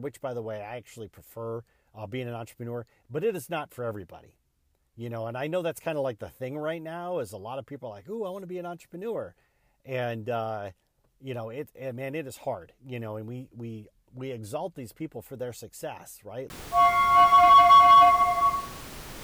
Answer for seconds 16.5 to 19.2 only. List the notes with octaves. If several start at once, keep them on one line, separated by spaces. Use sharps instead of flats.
F5 C#6